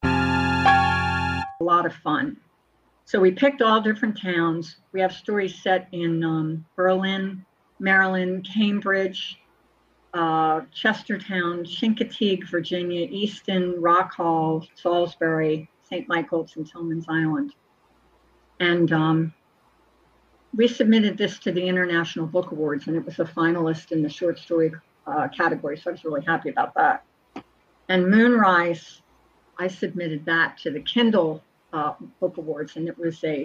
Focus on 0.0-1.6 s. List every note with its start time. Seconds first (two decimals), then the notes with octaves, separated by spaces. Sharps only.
0.03 F2 C3 G#5 A5 F6
0.66 G5 C#6 G#6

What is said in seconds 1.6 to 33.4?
lot of fun. So we picked all different towns. We have stories set in um, Berlin, Maryland, Cambridge, uh, Chestertown, Chincoteague, Virginia, Easton, Rock Hall, Salisbury, St. Michaels, and Tilghman's Island. And um, we submitted this to the International Book Awards, and it was a finalist in the short story uh, category. So I was really happy about that. And Moonrise, I submitted that to the Kindle uh, Book Awards, and it was a